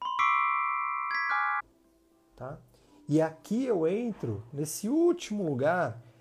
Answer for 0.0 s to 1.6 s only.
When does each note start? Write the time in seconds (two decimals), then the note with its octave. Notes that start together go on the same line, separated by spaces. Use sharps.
0.02 B5 C6
0.19 C#6 D6 E6 B6 C7 D7
1.11 G#6 B6
1.29 G#5 D6 F6 F#6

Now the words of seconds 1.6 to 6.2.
tá? E aqui eu entro nesse último lugar